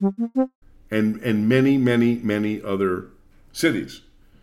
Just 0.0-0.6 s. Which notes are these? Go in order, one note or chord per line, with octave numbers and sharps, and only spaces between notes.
G3
A#3
C4